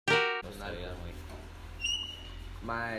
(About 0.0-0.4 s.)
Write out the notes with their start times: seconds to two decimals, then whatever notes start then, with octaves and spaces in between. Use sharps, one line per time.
0.08 G4
0.10 A#4
0.13 F#4